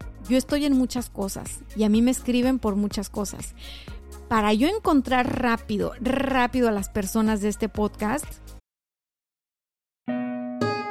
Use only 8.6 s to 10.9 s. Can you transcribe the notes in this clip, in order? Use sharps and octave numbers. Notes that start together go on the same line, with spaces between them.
B3 D#5
G#4